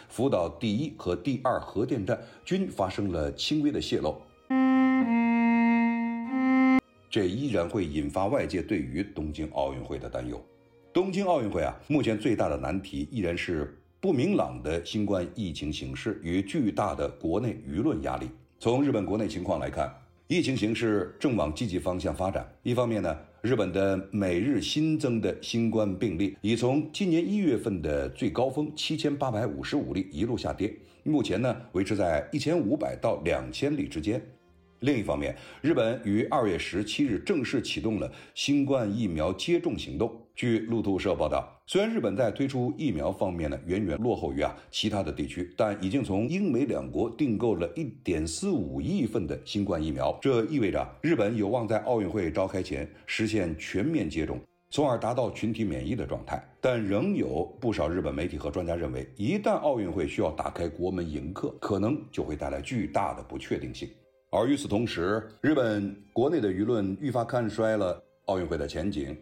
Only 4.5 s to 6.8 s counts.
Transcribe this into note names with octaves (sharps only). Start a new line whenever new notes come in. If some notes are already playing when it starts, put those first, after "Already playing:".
Already playing: C4
A#3
C4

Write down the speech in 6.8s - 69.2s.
这依然会引发外界对于东京奥运会的担忧。东京奥运会啊，目前最大的难题依然是不明朗的新冠疫情形势与巨大的国内舆论压力。从日本国内情况来看，疫情形势正往积极方向发展。一方面呢，日本的每日新增的新冠病例已从今年一月份的最高峰七千八百五十五例一路下跌，目前呢维持在一千五百到两千例之间。另一方面，日本于二月十七日正式启动了新冠疫苗接种行动。据路透社报道，虽然日本在推出疫苗方面呢远远落后于啊其他的地区，但已经从英美两国订购了一点四五亿份的新冠疫苗。这意味着日本有望在奥运会召开前实现全面接种，从而达到群体免疫的状态。但仍有不少日本媒体和专家认为，一旦奥运会需要打开国门迎客，可能就会带来巨大的不确定性。而与此同时，日本国内的舆论愈发看衰了奥运会的前景。